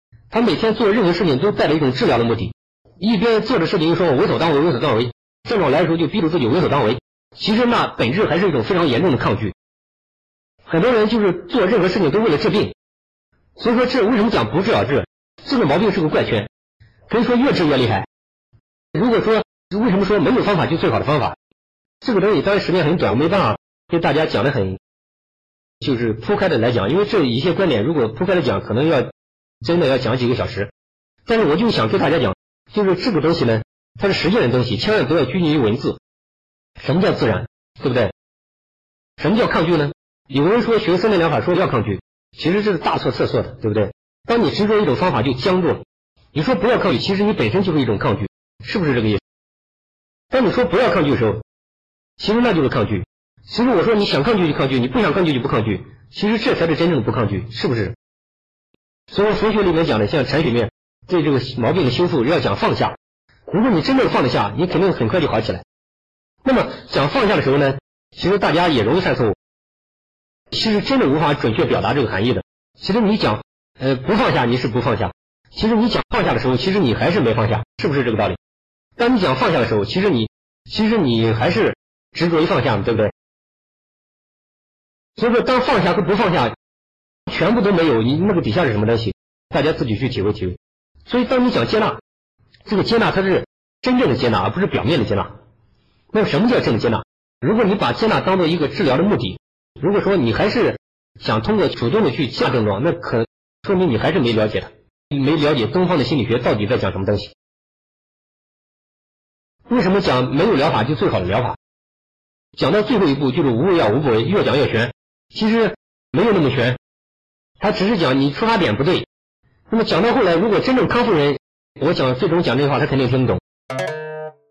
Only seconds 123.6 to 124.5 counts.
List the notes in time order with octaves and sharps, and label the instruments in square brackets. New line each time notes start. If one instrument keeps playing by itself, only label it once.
[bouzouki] C3
F#3
D#3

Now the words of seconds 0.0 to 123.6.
他每天做任何事情都带着一种治疗的目的，一边做着事情又说我为所当为，为所当为。症状来的时候就逼着自己为所当为，其实那本质还是一种非常严重的抗拒。很多人就是做任何事情都为了治病。所以说，这为什么讲不治而治？这个毛病是个怪圈，可以说越治越厉害。如果说为什么说没有方法就最好的方法？这个东西当然时间很短，我没办法跟大家讲的很，就是铺开的来讲，因为这一些观点如果铺开的讲，可能要真的要讲几个小时。但是我就想跟大家讲，就是这个东西呢，它是实践的东西，千万不要拘泥于文字。什么叫自然？对不对？什么叫抗拒呢？有人说学三面疗法说要抗拒。其实这是大错特错的，对不对？当你执着一种方法就僵住了。你说不要抗拒，其实你本身就是一种抗拒，是不是这个意思？当你说不要抗拒的时候，其实那就是抗拒。其实我说你想抗拒就抗拒，你不想抗拒就不抗拒，其实这才是真正的不抗拒，是不是？所以佛学里面讲的，像禅学里面对这个毛病的修复要讲放下。如果你真正放得下，你肯定很快就好起来。那么讲放下的时候呢，其实大家也容易犯错误。其实真的无法准确表达这个含义的。其实你讲，呃，不放下你是不放下。其实你讲放下的时候，其实你还是没放下，是不是这个道理？当你想放下的时候，其实你，其实你还是执着于放下，对不对？所以说，当放下和不放下全部都没有，你那个底下是什么东西？大家自己去体会体会。所以，当你想接纳，这个接纳它是真正的接纳，而不是表面的接纳。那么，什么叫真的接纳？如果你把接纳当做一个治疗的目的。如果说你还是想通过主动的去下症状，那可说明你还是没了解他，没了解东方的心理学到底在讲什么东西。为什么讲没有疗法就最好的疗法？讲到最后一步就是无为药无不为，越讲越玄。其实没有那么玄，他只是讲你出发点不对。那么讲到后来，如果真正康复人，我讲最终讲这句话，他肯定听不懂，